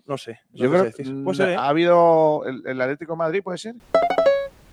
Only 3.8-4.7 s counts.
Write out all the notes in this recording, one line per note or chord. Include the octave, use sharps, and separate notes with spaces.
E5
F5
F#5
E5
C#5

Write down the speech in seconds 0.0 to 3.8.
No sé. no Yo creo que mm, Puede ser, ¿eh? ha habido el, el Atlético de Madrid, ¿puede ser?